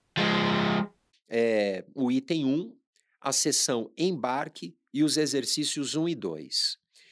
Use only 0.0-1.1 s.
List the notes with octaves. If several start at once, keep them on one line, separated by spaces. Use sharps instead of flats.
F3 G#3